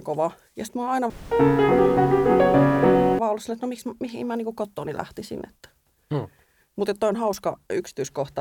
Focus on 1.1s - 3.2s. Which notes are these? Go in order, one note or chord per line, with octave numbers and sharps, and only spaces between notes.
A#4
C#3 A4
G#4
F#3 B3
G4
C#3 F#4
G4
F#3 B3 G#4
C#5
C#3 D5
F#3 B3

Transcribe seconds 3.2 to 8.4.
vaan ollut silleen, että no miksi, mihin mä niin kottooni lähtisin. Että. Hmm. Mutta toi on hauska yksityiskohta,